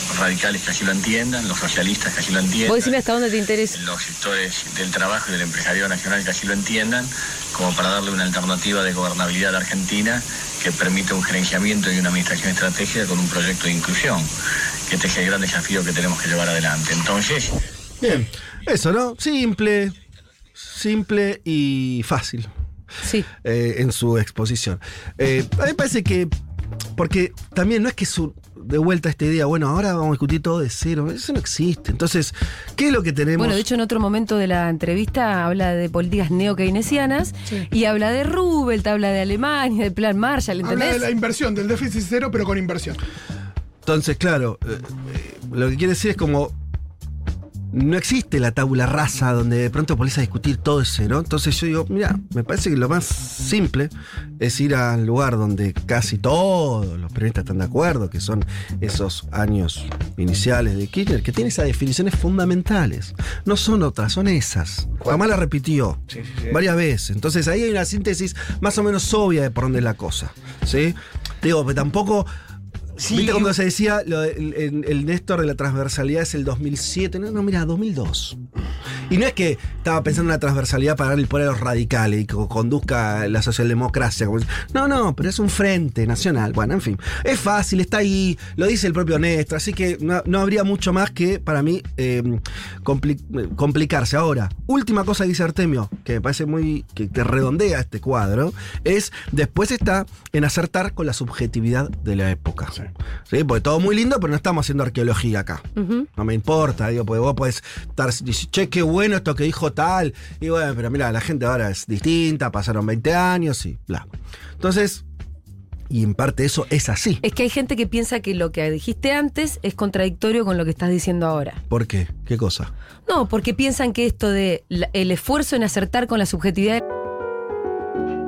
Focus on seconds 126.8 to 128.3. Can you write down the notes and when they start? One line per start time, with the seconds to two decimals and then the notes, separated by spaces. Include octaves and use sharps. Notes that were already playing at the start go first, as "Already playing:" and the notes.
Already playing: G#3 F#4 G#4 D5
126.90 B4
127.05 B4
127.20 A#4
127.50 G#4
127.64 F#4
127.79 F#4
127.95 D#2 D#3 F#3 F#4